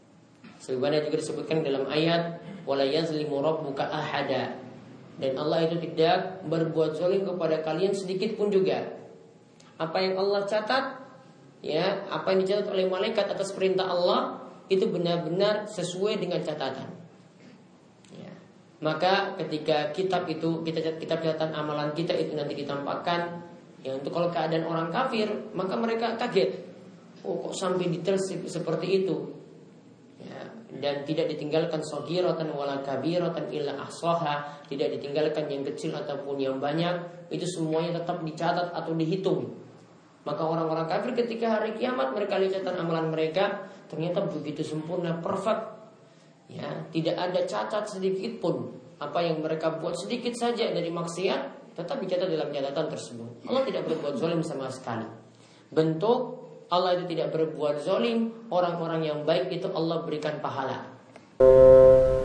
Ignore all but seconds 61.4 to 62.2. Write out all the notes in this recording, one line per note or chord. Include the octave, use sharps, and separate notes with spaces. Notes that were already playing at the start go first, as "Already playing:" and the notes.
Already playing: C3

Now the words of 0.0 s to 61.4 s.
Sebagaimana juga disebutkan dalam ayat wala yazlimu rabbuka ahada. Dan Allah itu tidak berbuat zalim kepada kalian sedikit pun juga. Apa yang Allah catat ya, apa yang dicatat oleh malaikat atas perintah Allah itu benar-benar sesuai dengan catatan. Maka ketika kitab itu kita kitab catatan amalan kita itu nanti ditampakkan ya untuk kalau keadaan orang kafir maka mereka kaget. Oh kok sampai detail seperti itu. Ya, dan tidak ditinggalkan sohiratan wala kabiratan illa ahsaha tidak ditinggalkan yang kecil ataupun yang banyak itu semuanya tetap dicatat atau dihitung maka orang-orang kafir ketika hari kiamat mereka lihat amalan mereka ternyata begitu sempurna perfect Ya, tidak ada cacat sedikit pun apa yang mereka buat sedikit saja dari maksiat tetap dicatat dalam catatan tersebut. Allah tidak berbuat zalim sama sekali. Bentuk Allah itu tidak berbuat zalim, orang-orang yang baik itu Allah berikan pahala.